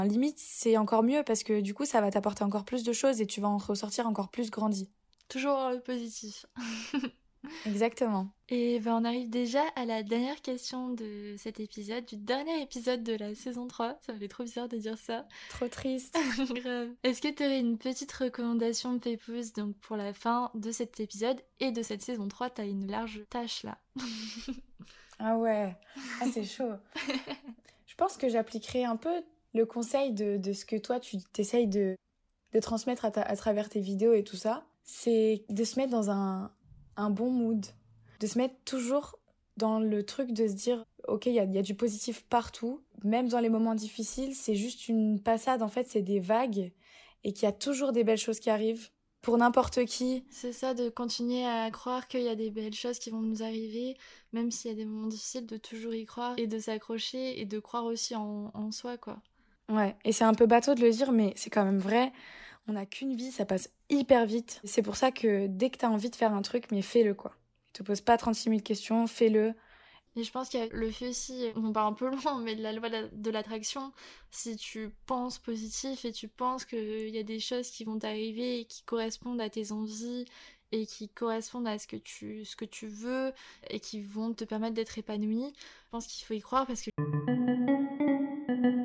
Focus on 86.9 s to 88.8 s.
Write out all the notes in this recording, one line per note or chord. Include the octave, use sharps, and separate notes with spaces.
D3
D3
B3
B3
C#4
D4
C#4
B3
B3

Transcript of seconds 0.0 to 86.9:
limite c'est encore mieux parce que du coup ça va t'apporter encore plus de choses et tu vas en ressortir encore plus grandi. Toujours le positif. Exactement. Et ben on arrive déjà à la dernière question de cet épisode, du dernier épisode de la saison 3. Ça me fait trop bizarre de dire ça. Trop triste. Grave. Est-ce que tu aurais une petite recommandation de Pépouze donc pour la fin de cet épisode et de cette saison 3 T'as une large tâche là. ah ouais. Ah c'est chaud. Je pense que j'appliquerai un peu le conseil de, de ce que toi tu t'essayes de, de transmettre à, à travers tes vidéos et tout ça. C'est de se mettre dans un, un bon mood, de se mettre toujours dans le truc de se dire ok il y a, du positif partout. Même dans les moments difficiles c'est juste une passade en fait c'est des vagues et qu'il y a toujours des belles choses qui arrivent pour n'importe qui. C'est ça de continuer à croire qu'il y a des belles choses qui vont nous arriver même s'il y a des moments difficiles de toujours y croire et de s'accrocher et de croire aussi en, en soi quoi Ouais, et c'est un peu bateau de le dire, mais c'est quand même vrai. On n'a qu'une vie, ça passe hyper vite. C'est pour ça que dès que t'as envie de faire un truc, mais fais-le quoi. Te pose pas 36 000 questions, fais-le. Et je pense qu'il y a le fait aussi, on part un peu loin, mais de la loi de l'attraction, si tu penses positif et tu penses qu'il y a des choses qui vont t'arriver et qui correspondent à tes envies et qui correspondent à ce que tu, ce que tu veux et qui vont te permettre d'être épanoui, je pense qu'il faut y croire parce que